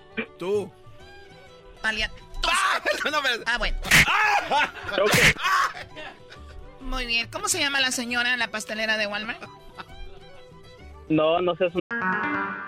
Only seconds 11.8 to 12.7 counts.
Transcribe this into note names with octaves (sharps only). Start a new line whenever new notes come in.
A#3
F#3
G#3
D4
G3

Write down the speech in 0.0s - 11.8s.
Tú. Palia- no, me- Ah, bueno. Muy bien. ¿Cómo se llama la señora en la pastelera de Walmart? No, no sé su